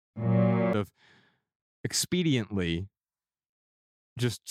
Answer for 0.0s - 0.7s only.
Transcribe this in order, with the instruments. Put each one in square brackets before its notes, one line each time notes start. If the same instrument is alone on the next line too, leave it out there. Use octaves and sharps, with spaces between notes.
[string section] A#2 F#3